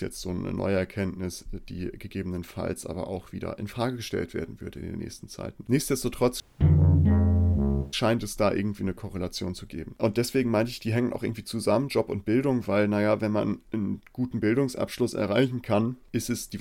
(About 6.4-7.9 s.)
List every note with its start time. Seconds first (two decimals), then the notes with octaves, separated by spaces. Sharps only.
6.61 F2 D3 E3
6.75 F#2
7.05 F2 G#3
7.54 C#2